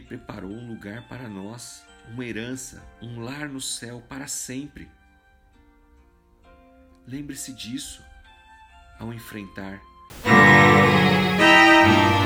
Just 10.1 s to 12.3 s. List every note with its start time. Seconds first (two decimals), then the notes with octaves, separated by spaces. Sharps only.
10.26 G2 A#2 D3 G3 B3 A#6
10.84 F#3 G#4
11.39 E4 D#5 G5 A#5
11.80 G2 A#2 D4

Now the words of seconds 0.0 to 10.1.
preparou um lugar para nós, uma herança, um lar no céu para sempre. Lembre-se disso ao enfrentar